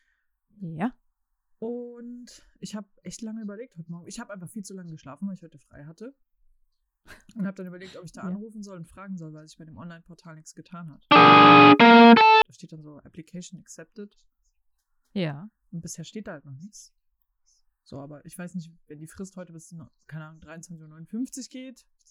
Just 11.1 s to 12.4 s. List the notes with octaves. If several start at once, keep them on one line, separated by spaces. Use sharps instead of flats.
D4 G#4
A#3
A4 A5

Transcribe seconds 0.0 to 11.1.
Ja. Und ich habe echt lange überlegt heute Morgen. Ich habe einfach viel zu lange geschlafen, weil ich heute frei hatte. Und habe dann überlegt, ob ich da ja. anrufen soll und fragen soll, weil sich bei dem Online-Portal nichts getan hat.